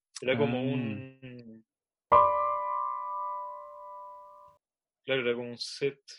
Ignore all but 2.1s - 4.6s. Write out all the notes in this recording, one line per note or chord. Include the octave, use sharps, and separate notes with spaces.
D5 B5 C6 D6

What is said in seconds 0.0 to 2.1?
Era como Ah. un.